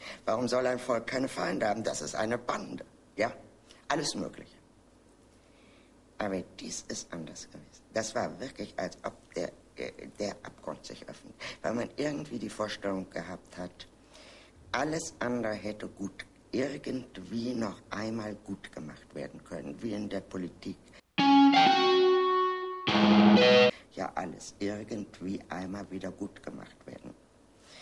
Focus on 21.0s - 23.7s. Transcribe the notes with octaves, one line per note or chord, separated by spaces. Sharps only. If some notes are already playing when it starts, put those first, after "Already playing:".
C#4
F5 G5
F#4
A2 G#3
B4 D#5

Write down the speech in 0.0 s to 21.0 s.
Warum soll ein Volk keine Feinde haben? Das ist eine Bande. Ja, alles Mögliche. Aber dies ist anders gewesen. Das war wirklich, als ob der, der Abgrund sich öffnet. Weil man irgendwie die Vorstellung gehabt hat, alles andere hätte gut irgendwie noch einmal gut gemacht werden können, wie in der Politik